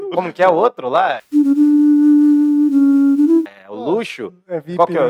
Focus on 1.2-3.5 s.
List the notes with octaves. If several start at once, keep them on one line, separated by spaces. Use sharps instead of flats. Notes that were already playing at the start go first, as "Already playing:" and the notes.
D4
C#4
D4
C#4
D4
E4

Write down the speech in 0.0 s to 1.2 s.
Como que é o outro lá?